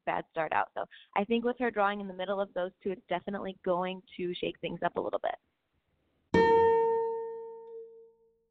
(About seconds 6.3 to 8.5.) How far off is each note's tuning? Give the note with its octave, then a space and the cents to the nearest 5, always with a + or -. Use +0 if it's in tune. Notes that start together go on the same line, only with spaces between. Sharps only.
A#4 -40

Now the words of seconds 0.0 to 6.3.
Bad start out. So I think with her drawing in the middle of those two, it's definitely going to shake things up a little bit.